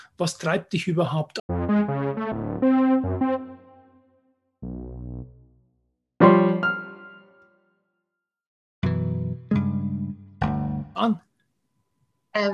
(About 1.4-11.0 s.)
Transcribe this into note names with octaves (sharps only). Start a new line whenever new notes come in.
F2
G#3
C#3
A3
D1
C4
F#2
C4
B1
F3 G3 C#5 C6
F6
F#2 B2 E3
G2 C#3 G#3
G1 D2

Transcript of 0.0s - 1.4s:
was treibt dich überhaupt